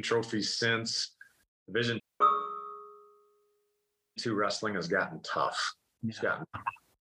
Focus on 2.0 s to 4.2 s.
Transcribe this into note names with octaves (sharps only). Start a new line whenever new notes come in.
G#4 C#6 D#6 E6